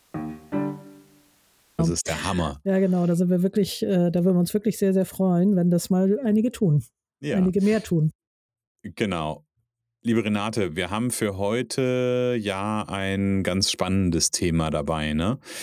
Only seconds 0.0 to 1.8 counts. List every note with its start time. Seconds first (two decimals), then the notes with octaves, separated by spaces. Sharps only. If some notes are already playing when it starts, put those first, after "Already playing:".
0.14 D#2
0.52 D3 G3 D4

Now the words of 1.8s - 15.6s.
das ist der Hammer. Ja, genau, da sind wir wirklich, äh, da würden wir uns wirklich sehr, sehr freuen, wenn das mal einige tun. Ja. Einige mehr tun. Genau. Liebe Renate, wir haben für heute ja ein ganz spannendes Thema dabei, ne?